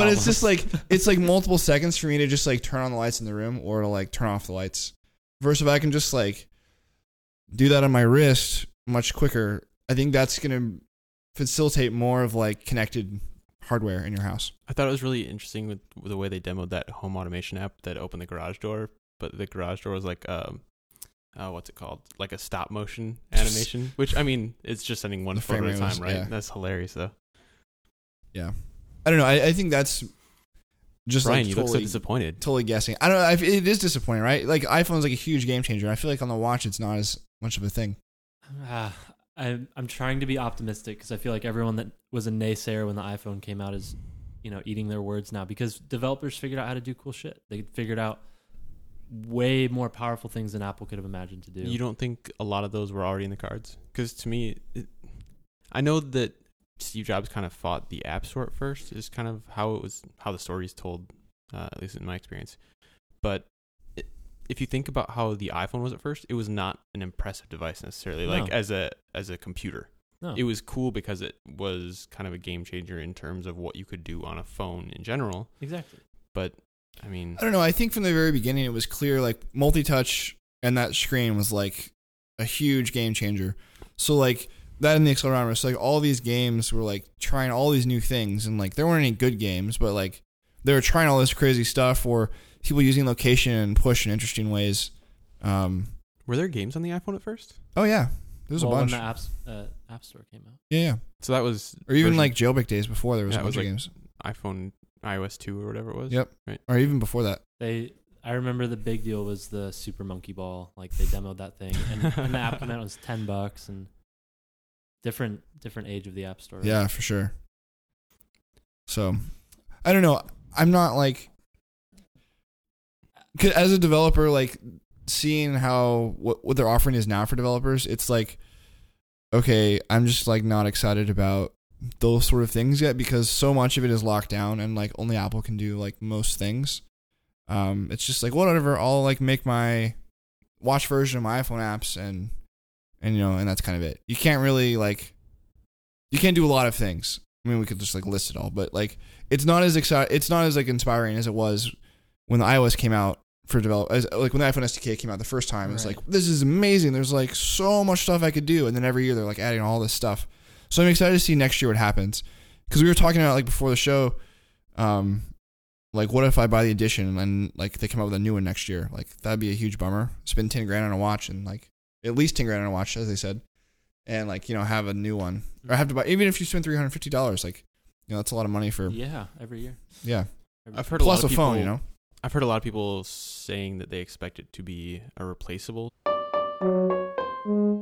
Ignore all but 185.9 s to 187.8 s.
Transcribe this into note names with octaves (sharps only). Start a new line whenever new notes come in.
D5
D5
F#3 D5
C#5
C5
G#3